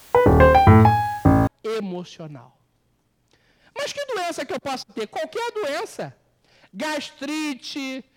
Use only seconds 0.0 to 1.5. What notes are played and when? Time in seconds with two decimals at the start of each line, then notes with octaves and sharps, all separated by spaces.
0.15 B4
0.26 D#1
0.40 C5
0.55 G5
0.67 A2
0.85 G#5
1.25 A1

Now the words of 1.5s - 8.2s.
emocional. Mas que doença que eu posso ter? Qualquer doença. Gastrite,